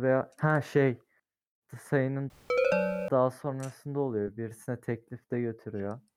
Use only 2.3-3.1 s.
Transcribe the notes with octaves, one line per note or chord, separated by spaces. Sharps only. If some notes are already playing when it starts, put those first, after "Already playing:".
B4
C5
C#5
F#3 D5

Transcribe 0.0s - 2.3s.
veya ha şey sayının